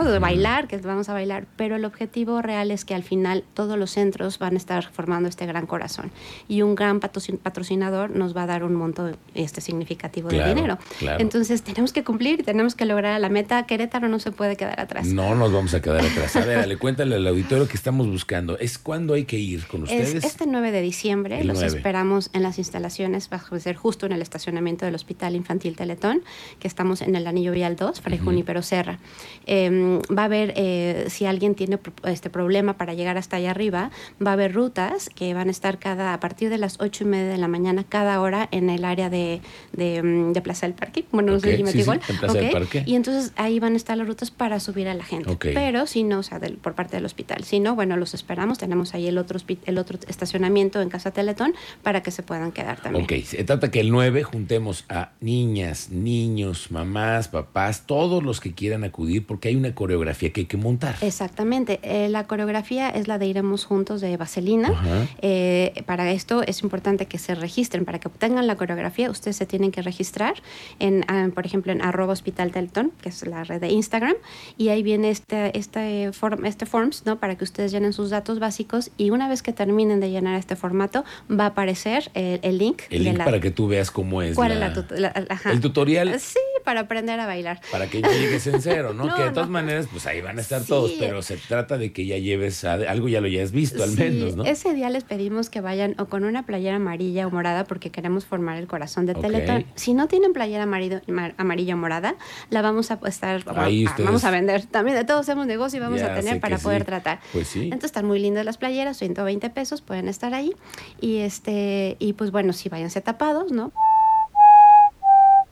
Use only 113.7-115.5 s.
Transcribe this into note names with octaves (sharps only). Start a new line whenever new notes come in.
A5
G#5
G5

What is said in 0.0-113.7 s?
De bailar, que vamos a bailar, pero el objetivo real es que al final todos los centros van a estar formando este gran corazón y un gran patrocin- patrocinador nos va a dar un monto este significativo Claro, de dinero. claro. Entonces tenemos que cumplir tenemos que lograr la meta. Querétaro no se puede quedar atrás. No nos vamos a quedar atrás. A ver, Ale, cuéntale al auditorio que estamos buscando. ¿Es cuándo hay que ir con ustedes? Es este 9 de diciembre, El los 9. esperamos en las instalaciones, va a ser justo en el estacionamiento del Hospital Infantil Teletón, que estamos en el Anillo Vial 2, Fray Ujú. Junípero Serra. Eh, va a haber, eh, si alguien tiene este problema para llegar hasta allá arriba, va a haber rutas que van a estar cada, a partir de las 8 y media de la mañana, cada hora en el área de, de, mm, de Plaza del Parque. Bueno, no sé si me sí, igual. sí, en Plaza del Ok, Parque. Y entonces ahí van a estar las rutas para subir a la gente. Pero si no, o sea, del- por parte del hospital. Si no, bueno, los esperamos. Tenemos ahí el otro, el otro estacionamiento en Casa Teletón para que se puedan quedar también. Ok, se trata que el 9 juntemos a niñas, niños, mamás, papás, todos los que quieran acudir porque hay una coreografía que hay que montar. Exactamente. Eh, la coreografía es la de Iremos Juntos de Vaselina. Eh, para esto es importante que se registren. Para que obtengan la coreografía, ustedes se tienen que registrar, en, ah, por ejemplo, en arroba hospital que es la red de Instagram, y ahí viene este, este, form, este forms, ¿no? Para que ustedes llenen sus datos básicos y una vez que terminen de llenar este formato, va a aparecer el, el link. El link la- para que tú veas cómo es ¿Cuál la- es la, tut- la- ajá. el tutorial Sí, para aprender a bailar. para que ya llegues en cero, ¿no? No, que de todas no. maneras, pues ahí van a estar Sí. todos, pero se trata de que ya lleves a- algo, ya lo hayas visto al Sí, menos, ¿no? Ese día les pedimos que vayan o con una playera amarilla o morada porque queremos formar el corazón de Ok. Teletón. Si no tienen playera mar- amarilla o morada, la vamos a estar, Ahí ah, ustedes- vamos a vender. También de todos hacemos negocio y vamos Ya a tener para poder sí. tratar. Pues sí. Entonces están muy lindas las playeras, 120 pesos, pueden estar ahí. Y este, y pues bueno, sí, váyanse tapados, ¿no?